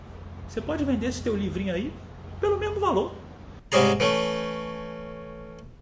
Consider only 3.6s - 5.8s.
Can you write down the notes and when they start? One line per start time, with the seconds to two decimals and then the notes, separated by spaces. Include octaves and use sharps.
3.72 G#2 C3 G3 C#4 G#4 A#5
4.00 E3 A3 C#4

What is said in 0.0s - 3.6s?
você pode vender esse teu livrinho aí pelo mesmo valor.